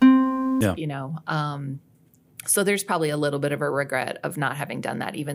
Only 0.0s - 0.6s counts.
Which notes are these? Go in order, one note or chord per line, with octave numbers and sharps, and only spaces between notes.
C4